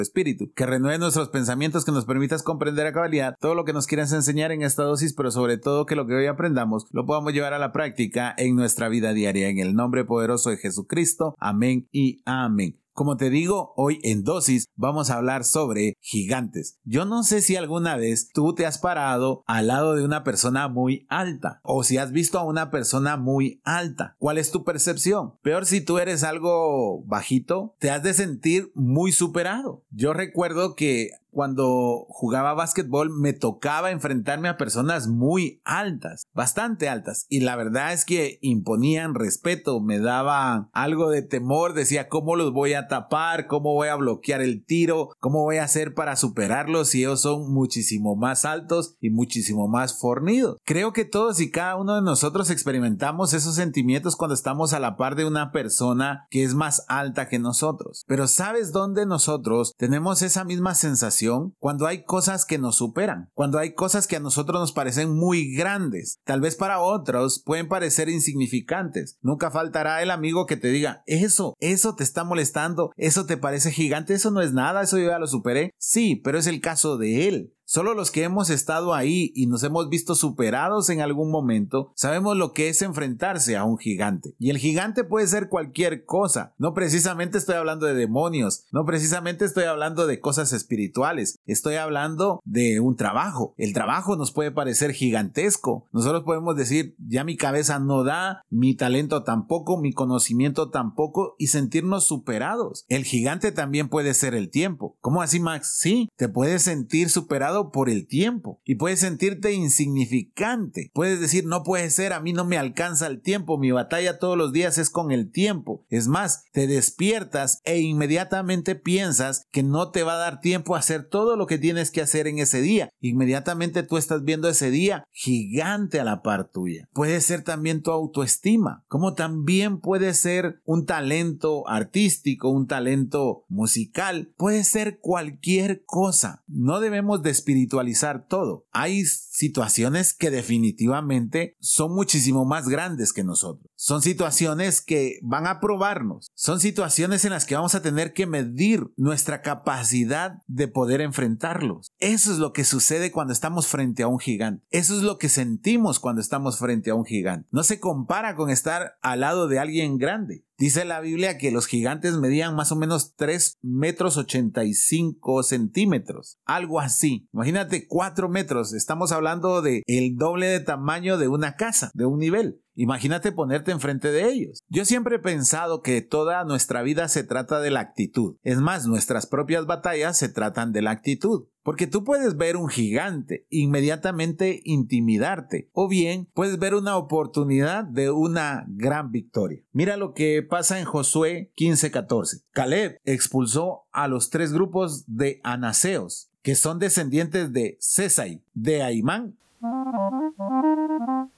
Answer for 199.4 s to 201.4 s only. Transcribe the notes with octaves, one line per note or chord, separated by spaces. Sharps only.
A#3
C4
C4
A#3
G3
C4
D#4
G3
C4
D#4
D#4
D#4
A#3
C4